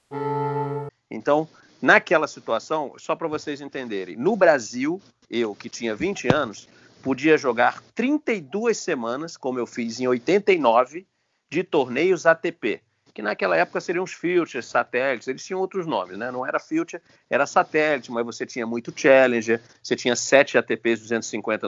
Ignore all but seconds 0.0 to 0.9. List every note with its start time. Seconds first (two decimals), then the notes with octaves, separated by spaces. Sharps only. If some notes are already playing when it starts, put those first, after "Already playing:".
0.12 C#3 A4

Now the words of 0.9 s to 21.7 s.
Então, naquela situação, só para vocês entenderem, no Brasil, eu que tinha 20 anos, podia jogar 32 semanas, como eu fiz em 89, de torneios ATP. Que naquela época seriam os filters, satélites, eles tinham outros nomes, né? Não era filter, era satélite, mas você tinha muito Challenger, você tinha sete ATPs 250